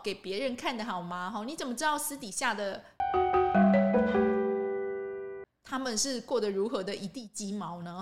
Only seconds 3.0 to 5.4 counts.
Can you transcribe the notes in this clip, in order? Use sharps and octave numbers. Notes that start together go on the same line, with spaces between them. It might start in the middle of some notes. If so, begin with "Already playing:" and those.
Already playing: F#5 G5
F#4 F#5
F#4 G5
G3 E5
C#5
A3 B4
A3 G4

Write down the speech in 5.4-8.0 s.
他们是过得如何的一地鸡毛呢？